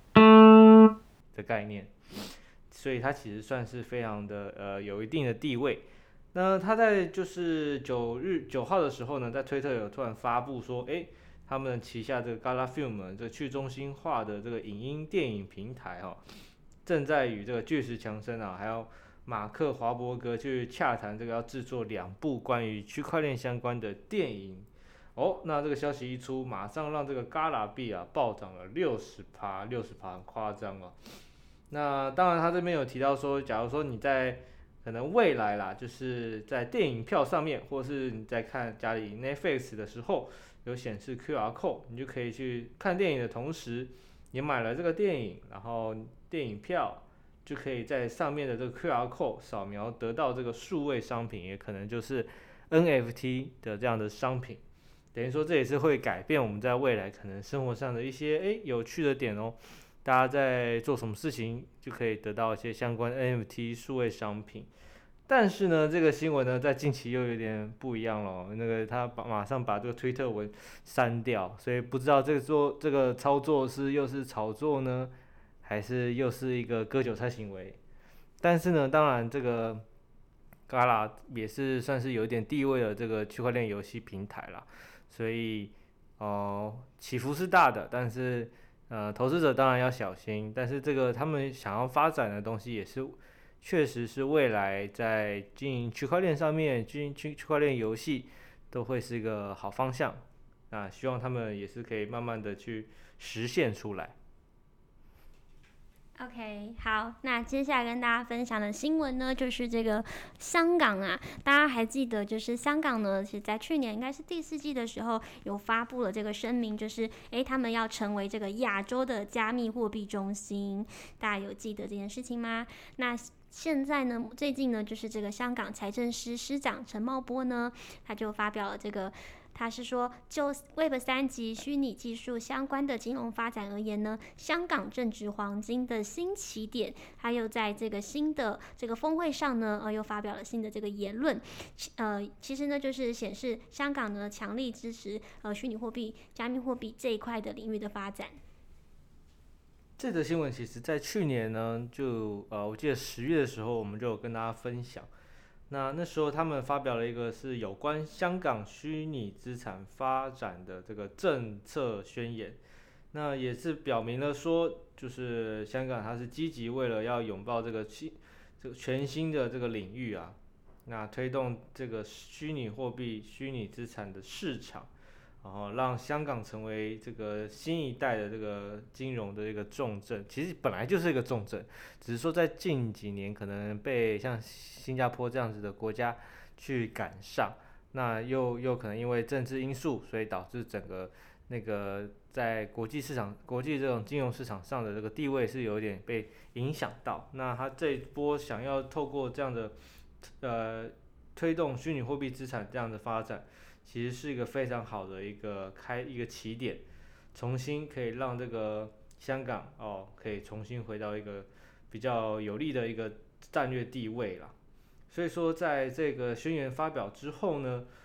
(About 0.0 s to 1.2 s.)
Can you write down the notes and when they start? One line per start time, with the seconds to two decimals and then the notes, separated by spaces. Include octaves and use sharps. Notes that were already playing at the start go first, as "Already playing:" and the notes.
0.16 A3